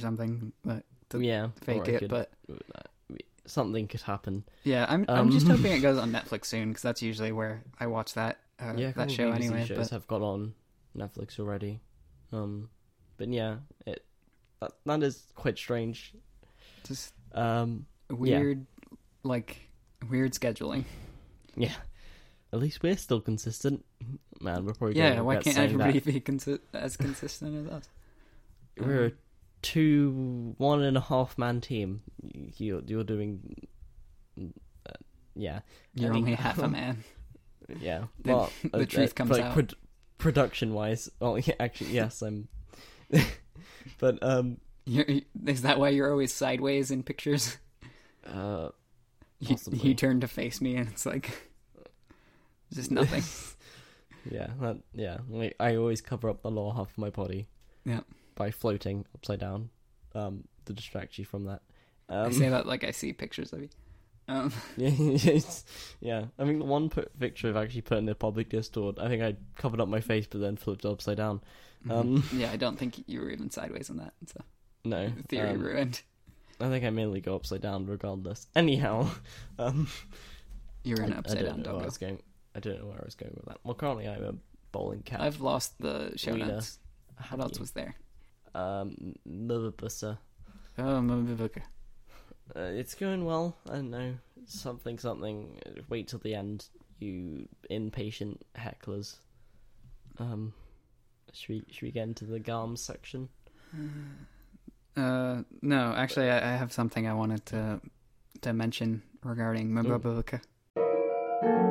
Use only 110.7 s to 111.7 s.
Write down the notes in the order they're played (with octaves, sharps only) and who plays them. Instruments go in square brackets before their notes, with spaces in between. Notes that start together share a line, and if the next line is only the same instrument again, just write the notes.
[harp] F4 A#4 B4 C#5 D#5 E5
E4 D7
F5 D7
F5
A3 A#3 F#4 A4 G5 G#5
F#3 A3 C#4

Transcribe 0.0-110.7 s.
something, but to yeah, fake it. But something could happen. yeah, I'm I'm just Um, hoping it goes on Netflix soon because that's usually where I watch that uh, yeah, that show BBC anyway. shows But have got on Netflix already. Um, but yeah, it that, that is quite strange. just Um, weird, like weird scheduling. yeah. At least we're still consistent, man. We're probably Yeah, why can't everybody that. be consi- as consistent as us? We're a two, one and a half man team. You're you're doing, uh, yeah, You're I mean- only half a man. yeah. The- well, the truth comes like, out. production wise, well, yeah, actually, yes, I'm. but um, You're, is that why you're always sideways in pictures? uh, You, you turn to face me, and it's like just nothing. yeah, that, yeah. Like, I always cover up the lower half of my body. Yeah. By floating upside down, um, to distract you from that. I Um, say that like I see pictures of you. Um, Yeah, yeah. I think the one put, picture I've actually put in the public Discord, I think I covered up my face but then flipped it upside down. Um, yeah, I don't think you were even sideways on that. So No, theory um, ruined. I think I mainly go upside down regardless. Anyhow, um, You're an I, I upside don't down know I was going. I don't know where I was going with that. Well, currently I'm a bowling cat. I've lost the show Wiener. notes. What else you? was there? um. Oh, Motherfucker. Uh, it's going well. I don't know. Something, something. Wait till the end, you impatient hecklers. Um, should we should we get into the GARM section? Uh, no, actually, I, I have something I wanted to to mention regarding Motherfucker.